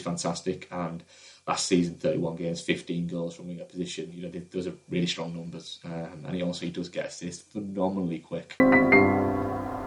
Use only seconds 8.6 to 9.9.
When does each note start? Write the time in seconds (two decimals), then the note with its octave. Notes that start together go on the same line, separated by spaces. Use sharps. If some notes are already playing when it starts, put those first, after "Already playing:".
Already playing: C4 B6
8.72 B6
8.92 G2 C7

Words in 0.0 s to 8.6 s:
fantastic. And last season, 31 games, 15 goals from winger position. You know, those are really strong numbers. Um, and he also he does get assists phenomenally quick.